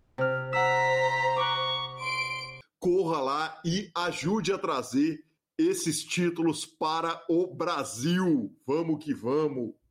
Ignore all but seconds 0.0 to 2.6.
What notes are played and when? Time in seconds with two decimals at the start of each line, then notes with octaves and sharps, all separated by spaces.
0.18 C3 F6
0.53 C5 F#5 A#5 E6 B6
1.37 C#6 D6 F#6
2.00 C6 D7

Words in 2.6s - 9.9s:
Corra lá e ajude a trazer esses títulos para o Brasil. Vamos que vamos.